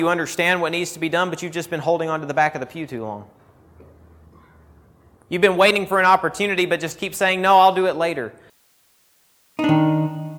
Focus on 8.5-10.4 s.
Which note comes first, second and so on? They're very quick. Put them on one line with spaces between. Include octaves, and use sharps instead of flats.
D#4 D4 D#3